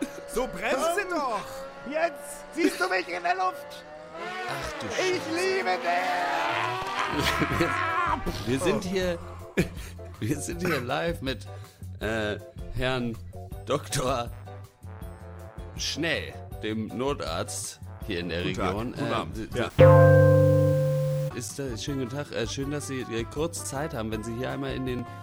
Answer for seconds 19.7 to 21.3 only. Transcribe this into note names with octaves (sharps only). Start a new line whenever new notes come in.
G2 D3 C5